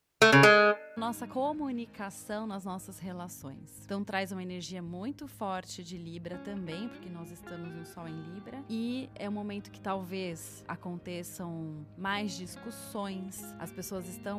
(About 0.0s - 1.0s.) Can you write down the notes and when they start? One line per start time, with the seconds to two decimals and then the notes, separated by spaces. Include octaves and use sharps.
0.22 A3
0.32 C#3
0.43 G#3